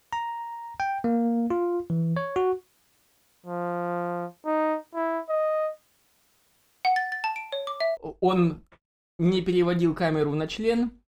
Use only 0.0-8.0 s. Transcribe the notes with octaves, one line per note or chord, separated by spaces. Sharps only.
A#5
G5
A#3
F4
E3
C#5
F#4
F3
D#4
E4
D#5
F#5
A6
A6
A5
D7
C#5
D6
E5